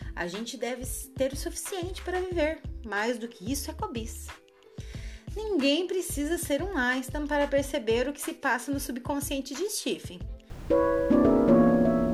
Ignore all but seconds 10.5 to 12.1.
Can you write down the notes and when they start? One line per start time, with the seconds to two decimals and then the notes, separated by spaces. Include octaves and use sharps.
10.70 E4 B4 C#5
11.10 A#3 C4 D4 E4 F#4 D5
11.25 C#4 D4 G#4 A#4 E5
11.48 E3 A#3 B3 F4 C#5
11.85 E5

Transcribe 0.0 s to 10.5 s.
A gente deve ter o suficiente para viver. Mais do que isso é cobiça. Ninguém precisa ser um Einstein para perceber o que se passa no subconsciente de Stephen.